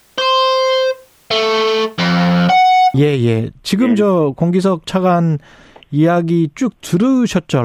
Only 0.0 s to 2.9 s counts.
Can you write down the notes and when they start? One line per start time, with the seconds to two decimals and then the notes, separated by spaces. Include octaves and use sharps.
0.18 C5
1.31 A3
1.98 F2
2.49 F#5